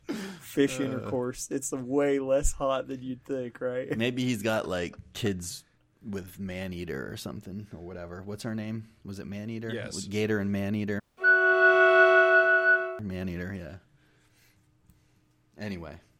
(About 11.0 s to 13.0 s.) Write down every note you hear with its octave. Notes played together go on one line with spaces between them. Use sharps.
F#4 E5 F#6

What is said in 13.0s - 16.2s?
Maneater, yeah. Anyway,